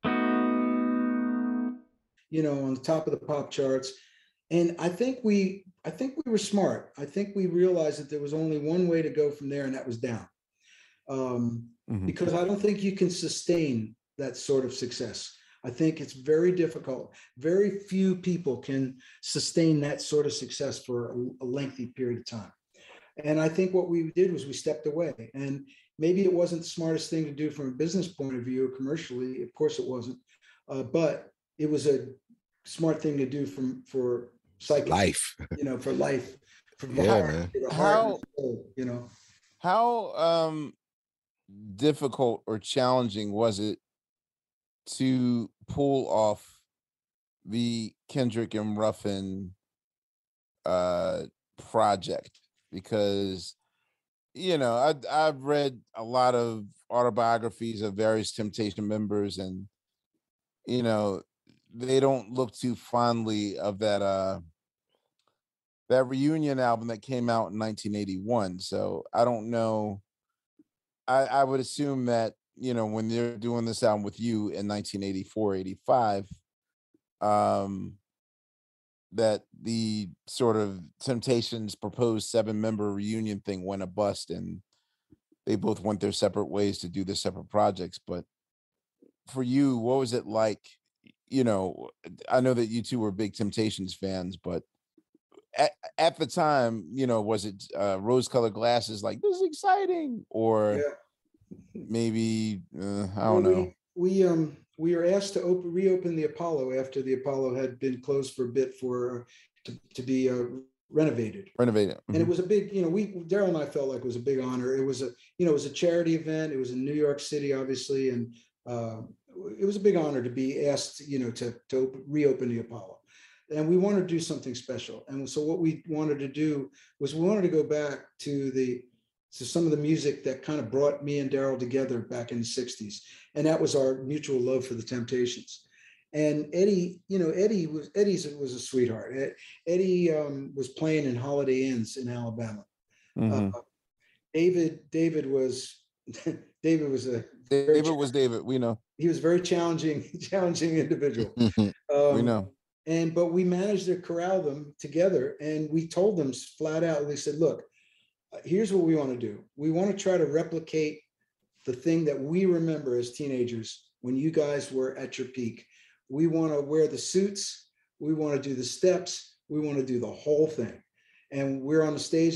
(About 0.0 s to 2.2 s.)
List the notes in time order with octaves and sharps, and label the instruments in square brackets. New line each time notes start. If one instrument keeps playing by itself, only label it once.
[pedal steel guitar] A3 B3 D#4 F#4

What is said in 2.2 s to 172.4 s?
you know, on the top of the pop charts. And I think we, I think we were smart. I think we realized that there was only one way to go from there, and that was down. Um, Mhm. because I don't think you can sustain that sort of success. I think it's very difficult. Very few people can sustain that sort of success for a, a lengthy period of time. And I think what we did was we stepped away. And maybe it wasn't the smartest thing to do from a business point of view, or commercially. Of course, it wasn't. Uh, but it was a smart thing to do from for psychic, Life. you know, for life, for Yeah, heart, man. How- soul, you know. How um difficult or challenging was it to pull off the Kendrick and Ruffin uh project because you know I I've read a lot of autobiographies of various Temptation members and you know they don't look too fondly of that uh that reunion album that came out in 1981 so I don't know. I I would assume that you know when they're doing this album with you in 1984 85 um that the sort of temptations proposed seven member reunion thing went a bust and they both went their separate ways to do their separate projects but for you what was it like you know i know that you two were big temptations fans but at, at the time you know was it uh, rose colored glasses like this is exciting or Yeah. Maybe uh, i don't Well, know We, we um we were asked to open reopen the Apollo after the Apollo had been closed for a bit for to, to be uh, renovated. Renovated. And it was a big, you know, we Daryl and I felt like it was a big honor. It was a, you know, it was a charity event. It was in New York City, obviously, and uh, it was a big honor to be asked, you know, to to open, reopen the Apollo. And we wanted to do something special. And so what we wanted to do was we wanted to go back to the to some of the music that kind of brought me and Daryl together back in the 60s. And that was our mutual love for the Temptations. And Eddie, you know, Eddie was Eddie's was a sweetheart. Eddie um, was playing in Holiday Inns in Alabama. Mhm. Uh, David, David was David was a David was David. We know. he was a very challenging, challenging individual. we Um, know. and but we managed to corral them together, and we told them flat out. We said, "Look, here's what we want to do. We want to try to replicate the thing that we remember as teenagers when you guys were at your peak. We want to wear the suits. We want to do the steps. We want to do the whole thing. And we're on the stage